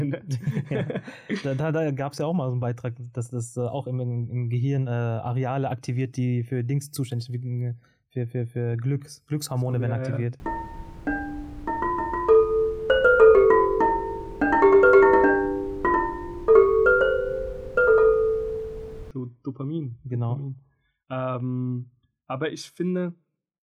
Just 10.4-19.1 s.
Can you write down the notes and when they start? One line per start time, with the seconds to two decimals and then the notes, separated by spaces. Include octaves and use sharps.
10.46 E4
11.07 D4
11.67 E4
11.82 F4
11.98 E4
12.13 F4
12.28 A4
12.90 C5
13.04 B4
13.20 A4
13.35 G4
13.50 F4
13.80 E4
14.41 D4
14.53 E4
14.62 G4
14.72 G4
14.83 B4
14.93 G4
15.02 E4
15.13 E4
15.24 D4
15.85 F4
15.94 E4
16.48 A4
16.55 G4
16.86 B4
17.01 C5
17.77 B4
17.87 A4
17.98 A4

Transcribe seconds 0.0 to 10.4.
Ne? Da, da, da gab es ja auch mal so einen Beitrag, dass das äh, auch im, im Gehirn äh, Areale aktiviert, die für Dings zuständig sind, für, für, für Glücks, Glückshormone werden Ja, ja, aktiviert.